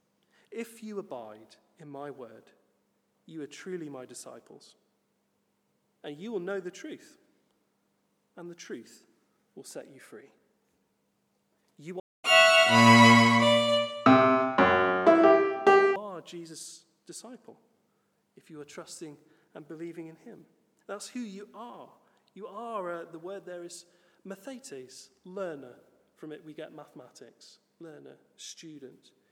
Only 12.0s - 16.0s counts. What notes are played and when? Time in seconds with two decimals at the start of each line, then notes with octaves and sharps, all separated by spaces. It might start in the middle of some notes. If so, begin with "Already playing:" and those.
12.25 E5 F#5 C#6 F6
12.69 A#2 B5 C#6
13.39 D5
14.06 C3
14.58 F#2
15.07 E4
15.23 G4
15.67 G4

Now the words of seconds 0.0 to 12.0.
If you abide in my word, you are truly my disciples, and you will know the truth, and the truth will set you free. You